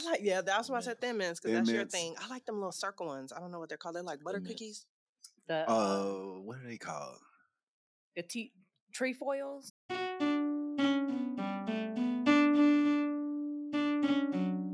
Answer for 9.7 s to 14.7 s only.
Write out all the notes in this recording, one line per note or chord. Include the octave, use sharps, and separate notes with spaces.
F#4
D4
C#4
B3
G3
A3
B3
D4
D4
D4
C#4
F#3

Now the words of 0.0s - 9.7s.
like yeah. That's why I said thin mints because Thin that's your thing. I like them little circle ones. I don't know what they're called. They're like butter Mints. cookies. The uh, Uh, what are they called? the tea, trefoils.